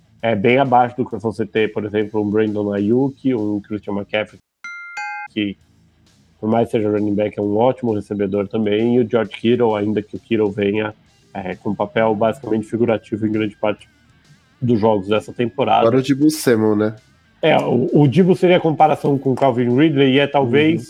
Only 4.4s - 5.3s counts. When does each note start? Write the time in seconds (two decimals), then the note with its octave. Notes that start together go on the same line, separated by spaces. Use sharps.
4.64 F6 C7
4.97 G#5 G6 C7 D#7